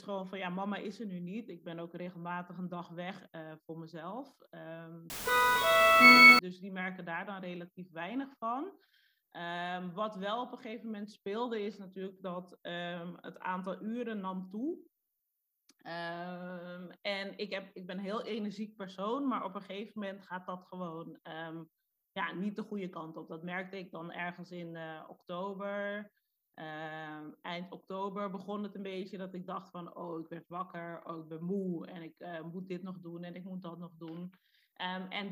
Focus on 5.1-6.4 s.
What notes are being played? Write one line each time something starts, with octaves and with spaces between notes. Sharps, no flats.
B4 D#6
E5 C#6
B3 C#7